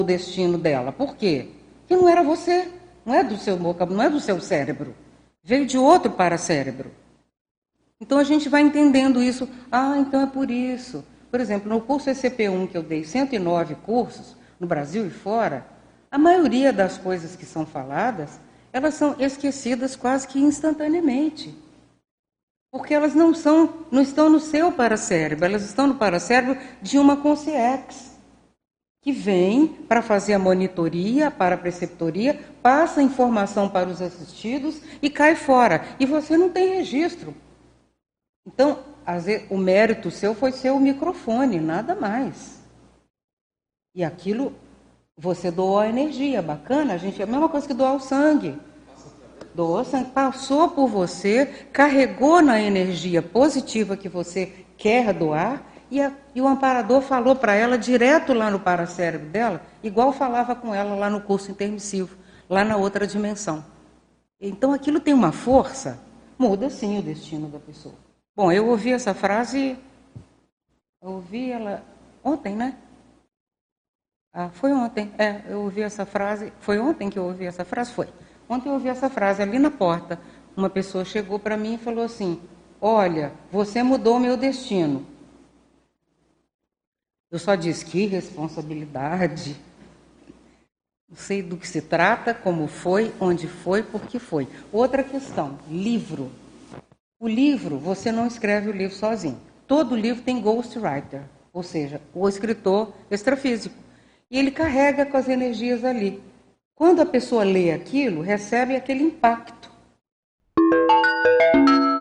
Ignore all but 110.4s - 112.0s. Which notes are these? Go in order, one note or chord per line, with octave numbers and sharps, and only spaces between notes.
E4
B4
A5
F#6
B4
E5
C#4
E6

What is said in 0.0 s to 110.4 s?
o destino dela? Por quê? Porque não era você, não é do seu não é do seu cérebro. Veio de outro paracérebro. Então a gente vai entendendo isso. Ah, então é por isso. Por exemplo, no curso ECP1 que eu dei 109 cursos no Brasil e fora, a maioria das coisas que são faladas elas são esquecidas quase que instantaneamente. Porque elas não são, não estão no seu paracérebro, elas estão no paracérebro de uma consciência que vem para fazer a monitoria, para a preceptoria, passa a informação para os assistidos e cai fora. E você não tem registro. Então, o mérito seu foi ser o microfone, nada mais. E aquilo você doou a energia, bacana, a gente é a mesma coisa que doar o sangue. Doou sangue, passou por você, carregou na energia positiva que você quer doar, e, a, e o amparador falou para ela direto lá no paracérebro dela, igual falava com ela lá no curso intermissivo, lá na outra dimensão. Então aquilo tem uma força, muda sim o destino da pessoa. Bom, eu ouvi essa frase, eu ouvi ela ontem, né? Ah, foi ontem, é, eu ouvi essa frase. Foi ontem que eu ouvi essa frase? Foi. Ontem eu ouvi essa frase ali na porta. Uma pessoa chegou para mim e falou assim: Olha, você mudou meu destino. Eu só disse: Que responsabilidade. Não sei do que se trata, como foi, onde foi, por que foi. Outra questão, livro. O livro, você não escreve o livro sozinho. Todo livro tem ghostwriter, ou seja, o escritor extrafísico. E ele carrega com as energias ali. Quando a pessoa lê aquilo, recebe aquele impacto.